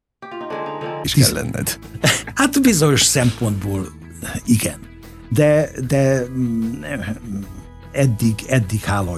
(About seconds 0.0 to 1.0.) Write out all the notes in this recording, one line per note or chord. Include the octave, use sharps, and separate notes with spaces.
G4
F4
D#4
D3 G#3 C4 D4
D#4
D3 F3 G#3 C4 D#4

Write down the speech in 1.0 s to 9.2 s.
is kell lenned. Hát bizonyos szempontból igen. De, de mm, eddig, eddig hála